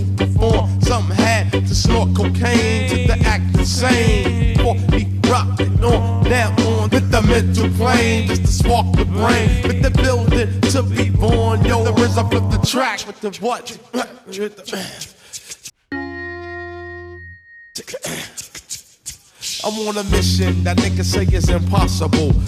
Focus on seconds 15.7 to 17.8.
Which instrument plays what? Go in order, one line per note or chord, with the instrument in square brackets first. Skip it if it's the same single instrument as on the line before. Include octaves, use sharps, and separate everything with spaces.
[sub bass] F2 [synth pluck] C#4 [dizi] F4 [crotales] A#6